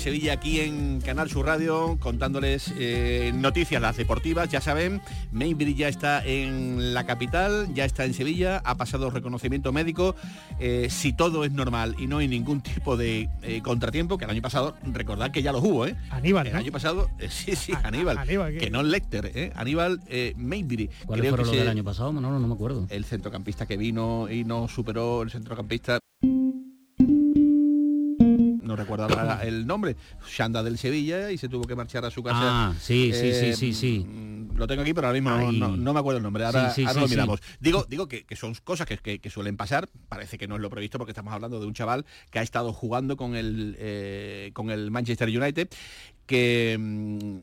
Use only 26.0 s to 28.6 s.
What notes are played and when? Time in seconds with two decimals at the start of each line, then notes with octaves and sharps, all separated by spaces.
26.23 C4
27.00 C4
27.08 D4
27.36 D4
28.20 A#3
28.39 A#3